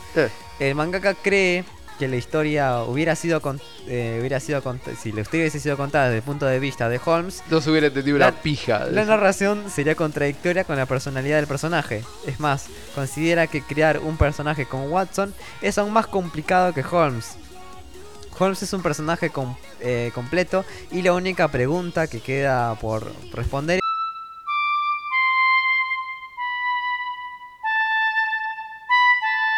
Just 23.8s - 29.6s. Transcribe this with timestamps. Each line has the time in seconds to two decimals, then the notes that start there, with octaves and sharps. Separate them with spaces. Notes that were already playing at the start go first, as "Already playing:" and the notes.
Already playing: E6
24.47 D6
25.11 C6
26.37 B5
27.63 A5
28.89 B5
29.22 A5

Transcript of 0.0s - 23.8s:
Eh, El mangaka cree que la historia hubiera sido con, eh, hubiera sido si la historia hubiese sido contada desde el punto de vista de Holmes, no se hubiera entendido La- una pija. la narración sería contradictoria con la personalidad del personaje. Es más, considera que crear un personaje como Watson es aún más complicado que Holmes. Holmes es un personaje com- eh, completo y la única pregunta que queda por responder